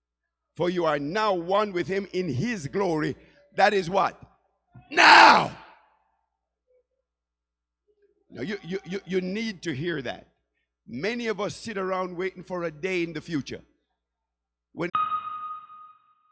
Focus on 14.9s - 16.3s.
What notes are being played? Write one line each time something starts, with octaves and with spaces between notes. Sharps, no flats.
D#6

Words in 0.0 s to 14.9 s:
For you are now one with him in his glory. That is what? Now. Now you, you, you, you need to hear that. Many of us sit around waiting for a day in the future when